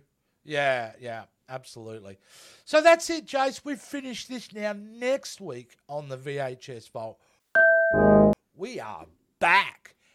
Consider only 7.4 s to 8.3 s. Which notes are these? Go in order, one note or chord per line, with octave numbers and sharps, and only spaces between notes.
E5 G6
G#1 D#2 G#3